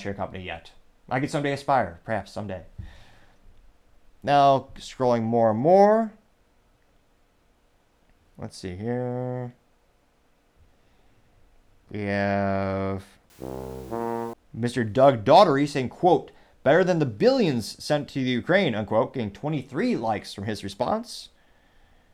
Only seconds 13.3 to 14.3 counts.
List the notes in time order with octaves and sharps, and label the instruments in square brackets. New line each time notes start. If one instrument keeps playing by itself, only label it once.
[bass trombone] C2
A#2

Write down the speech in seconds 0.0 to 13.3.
chair company yet. I could someday aspire, perhaps someday. Now, scrolling more and more. Let's see here. We have